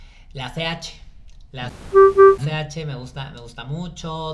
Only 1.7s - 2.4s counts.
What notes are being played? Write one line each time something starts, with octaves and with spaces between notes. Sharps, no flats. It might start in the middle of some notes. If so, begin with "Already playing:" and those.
G4
G4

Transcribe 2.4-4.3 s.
CH me gusta, me gusta mucho.